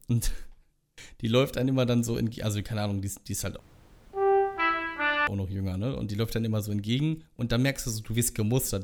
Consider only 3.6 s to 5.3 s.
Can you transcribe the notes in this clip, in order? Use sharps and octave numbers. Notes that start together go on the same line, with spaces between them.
G4
E4
D4